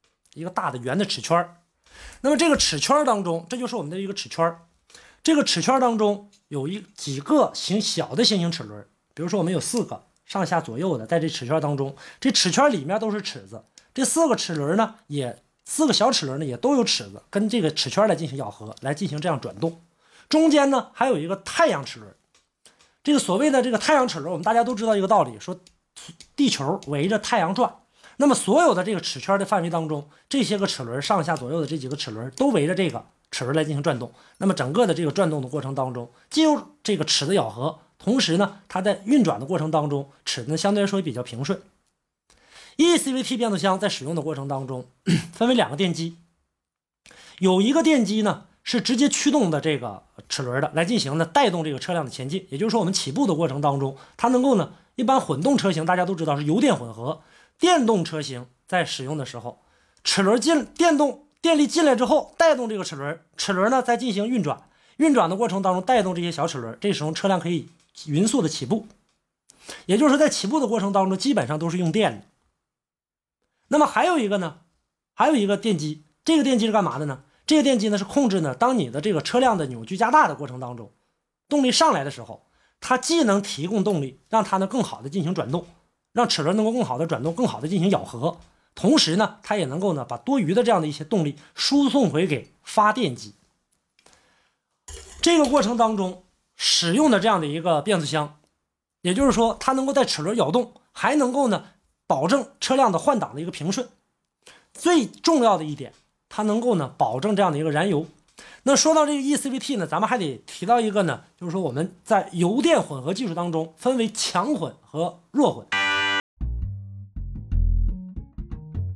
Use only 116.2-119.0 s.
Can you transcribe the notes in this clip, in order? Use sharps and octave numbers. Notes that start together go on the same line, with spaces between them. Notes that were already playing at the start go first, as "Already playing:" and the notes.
A#1
G2
F1
A1
E1
F#3
C#4
F4
D#3
F#2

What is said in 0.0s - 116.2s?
一个大的圆的齿圈那么这个齿圈当中，这就是我们的一个齿圈这个齿圈当中有一几个形小的行星齿轮，比如说我们有四个。上下左右的，在这齿圈当中，这齿圈里面都是齿子，这四个齿轮呢，也四个小齿轮呢，也都有齿子，跟这个齿圈来进行咬合，来进行这样转动。中间呢，还有一个太阳齿轮。这个所谓的这个太阳齿轮，我们大家都知道一个道理，说地球围着太阳转。那么所有的这个齿圈的范围当中，这些个齿轮上下左右的这几个齿轮都围着这个齿轮来进行转动。那么整个的这个转动的过程当中，进入这个齿的咬合。同时呢，它在运转的过程当中，齿呢相对来说也比较平顺。eCVT 变速箱在使用的过程当中，分为两个电机，有一个电机呢是直接驱动的这个齿轮的，来进行呢带动这个车辆的前进。也就是说，我们起步的过程当中，它能够呢，一般混动车型大家都知道是油电混合，电动车型在使用的时候，齿轮进电动电力进来之后，带动这个齿轮，齿轮呢在进行运转，运转的过程当中带动这些小齿轮，这时候车辆可以。匀速的起步，也就是在起步的过程当中，基本上都是用电的。那么还有一个呢，还有一个电机，这个电机是干嘛的呢？这个电机呢是控制呢，当你的这个车辆的扭矩加大的过程当中，动力上来的时候，它既能提供动力，让它呢更好的进行转动，让齿轮能够更好的转动，更好的进行咬合，同时呢，它也能够呢把多余的这样的一些动力输送回给发电机。这个过程当中。使用的这样的一个变速箱，也就是说，它能够在齿轮咬动，还能够呢保证车辆的换挡的一个平顺。最重要的一点，它能够呢保证这样的一个燃油。那说到这个 eCVT 呢，咱们还得提到一个呢，就是说我们在油电混合技术当中分为强混和弱混。